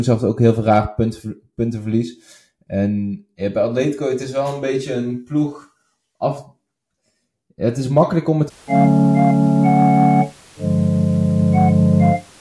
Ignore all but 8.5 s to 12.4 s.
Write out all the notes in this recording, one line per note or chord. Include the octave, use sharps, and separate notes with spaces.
D3 F#3 A3 C#4 F5
F5
F#5
G2 D3 F3 G#3
F#5
F5